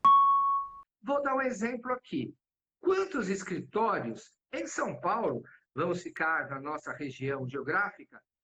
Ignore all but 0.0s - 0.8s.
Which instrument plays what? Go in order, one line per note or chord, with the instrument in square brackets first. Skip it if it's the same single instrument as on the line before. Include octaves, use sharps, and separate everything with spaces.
[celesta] C#6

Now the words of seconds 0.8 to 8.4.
Vou dar um exemplo aqui. Quantos escritórios em São Paulo, vamos ficar na nossa região geográfica,